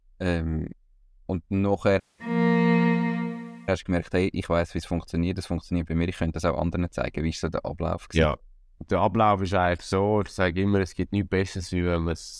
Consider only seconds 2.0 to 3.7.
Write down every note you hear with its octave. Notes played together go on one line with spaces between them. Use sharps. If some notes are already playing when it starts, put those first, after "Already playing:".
F3 A#3